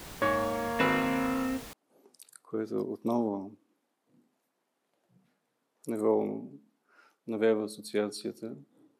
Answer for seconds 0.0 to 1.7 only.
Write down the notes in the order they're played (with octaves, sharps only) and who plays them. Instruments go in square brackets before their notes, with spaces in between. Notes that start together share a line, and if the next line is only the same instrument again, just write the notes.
[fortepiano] G#2 [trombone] A#3 [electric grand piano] C#5
[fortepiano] G#1 B4 [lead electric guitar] C4